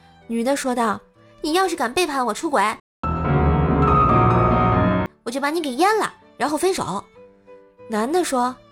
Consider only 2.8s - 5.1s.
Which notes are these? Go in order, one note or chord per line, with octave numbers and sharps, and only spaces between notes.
E1 E6
D2 C#3 F#3 A#3
E1
D2 C#3 F#3 A#3
E6
A#1 D#6
A#2 F#3 A#3 D#4 D6
A#1 D#6
A#2 F#3 A#3 D#4
F#2